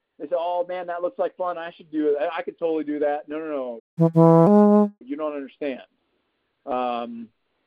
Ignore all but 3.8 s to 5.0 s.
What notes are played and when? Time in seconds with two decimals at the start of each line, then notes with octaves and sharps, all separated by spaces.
3.98 E3
4.15 E3
4.47 G#3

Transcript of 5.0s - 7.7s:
You don't understand. Um,